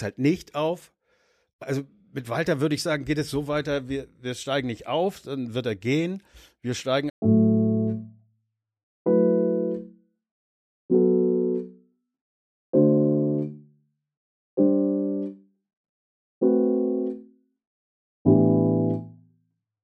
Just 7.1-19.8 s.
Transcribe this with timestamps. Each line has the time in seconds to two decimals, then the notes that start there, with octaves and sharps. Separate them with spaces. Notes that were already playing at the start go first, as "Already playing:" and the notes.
7.22 A2 F#3 A3
9.06 F#3 A3 E4 B4
10.90 F#3 B3 F#4 A4
12.73 D3 A3 D4 F#4 C5
14.57 G3 D4 G4 C5
16.41 A3 C4 F#4 B4
18.25 A2 E3 B3 D4 G4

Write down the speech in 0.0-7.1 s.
halt nicht auf. Also, mit Walter würde ich sagen, geht es so weiter, wir, wir steigen nicht auf, dann wird er gehen. Wir steigen